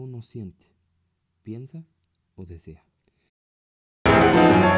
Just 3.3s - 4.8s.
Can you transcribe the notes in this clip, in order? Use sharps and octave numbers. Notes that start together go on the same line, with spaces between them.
F1 A#1 E3 C4
F#5
F3 B3 D#4
F#2
C#5 A5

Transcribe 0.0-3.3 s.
uno siente, piensa o desea.